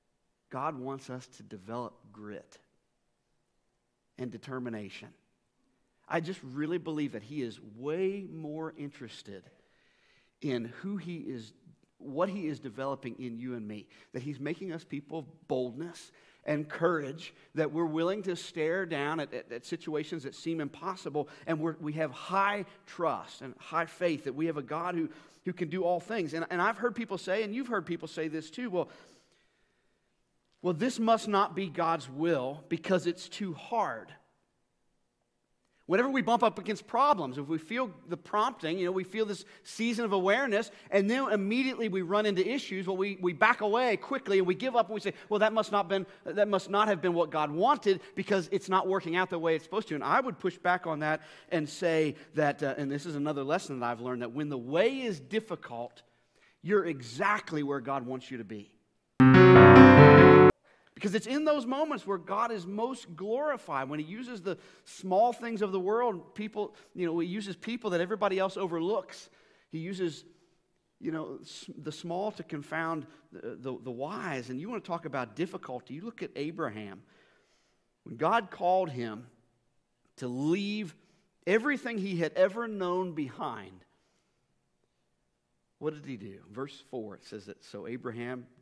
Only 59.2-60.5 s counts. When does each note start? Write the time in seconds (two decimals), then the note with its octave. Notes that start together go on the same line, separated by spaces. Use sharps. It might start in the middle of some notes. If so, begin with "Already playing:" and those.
Already playing: C3
59.34 F#3
59.55 G2
59.76 C4
59.97 D3
60.18 F#3